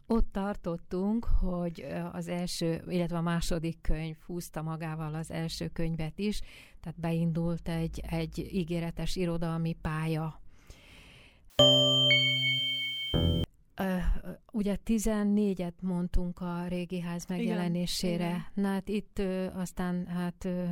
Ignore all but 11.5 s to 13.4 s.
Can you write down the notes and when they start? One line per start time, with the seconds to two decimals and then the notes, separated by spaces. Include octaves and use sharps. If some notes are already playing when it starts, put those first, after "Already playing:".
11.59 C3 D5 G7
12.11 C#7
13.14 F1 E2